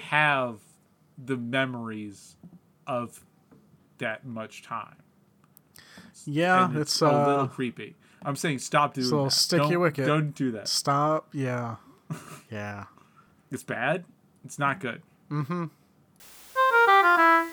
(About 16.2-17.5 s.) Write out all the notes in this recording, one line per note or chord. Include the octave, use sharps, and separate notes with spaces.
C5
A#4
G4
F4
E4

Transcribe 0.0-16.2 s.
have the memories of that much time. Yeah. And it's a little uh. creepy. I'm saying stop doing a little that. sticky don't, wicket. Don't do that. Stop. Yeah. Yeah. It's bad. It's not good. Mm-hmm.